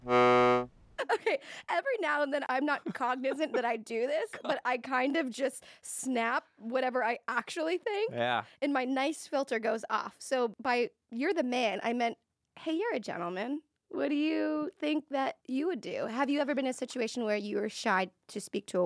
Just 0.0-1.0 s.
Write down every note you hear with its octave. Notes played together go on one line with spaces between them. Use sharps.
B2